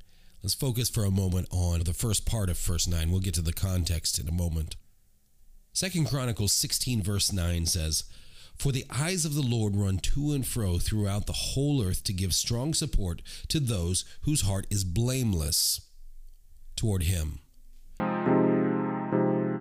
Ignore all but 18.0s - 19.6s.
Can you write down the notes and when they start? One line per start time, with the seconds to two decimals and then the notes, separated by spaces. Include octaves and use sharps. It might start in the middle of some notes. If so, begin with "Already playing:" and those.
Already playing: C3 F3 G#3 C4 D#4
18.26 C3 F3 G#3 C4 D#4
19.12 C3 F3 G#3 C4 D#4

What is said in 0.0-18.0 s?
let's focus for a moment on the first part of verse 9. We'll get to the context in a moment. Second Chronicles 16, verse 9 says, For the eyes of the Lord run to and fro throughout the whole earth to give strong support to those whose heart is blameless toward him.